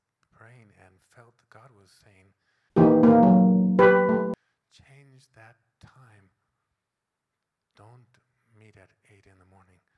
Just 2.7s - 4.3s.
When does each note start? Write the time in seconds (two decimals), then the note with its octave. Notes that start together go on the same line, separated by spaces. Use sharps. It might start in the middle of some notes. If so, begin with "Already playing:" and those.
2.76 E3 A#3 D#4 G4
3.03 A#3
3.23 F#3
3.79 G4 B4
4.09 A3